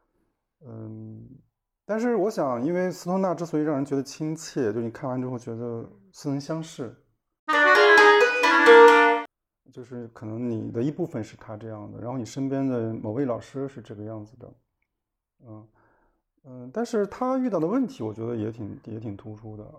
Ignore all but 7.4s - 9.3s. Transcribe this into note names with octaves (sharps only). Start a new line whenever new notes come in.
D#4
D4 D5
F#4
F4 G#4
E4
D#4 G#4
B4
D4 E4
C#4
D4
A#3
A#3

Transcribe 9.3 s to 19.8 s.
就是可能你的一部分是他这样的，然后你身边的某位老师是这个样子的，嗯，嗯，但是他遇到的问题，我觉得也挺也挺突出的，